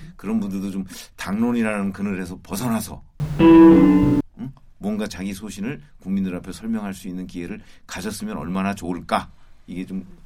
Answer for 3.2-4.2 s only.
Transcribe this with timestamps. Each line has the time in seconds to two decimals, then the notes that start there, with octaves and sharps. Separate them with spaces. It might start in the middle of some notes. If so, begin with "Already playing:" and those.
Already playing: D3
3.40 E3 F#3
3.71 D3 C#4
4.03 B2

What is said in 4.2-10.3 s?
응? 뭔가 자기 소신을 국민들 앞에 설명할 수 있는 기회를 가졌으면 얼마나 좋을까 이게 좀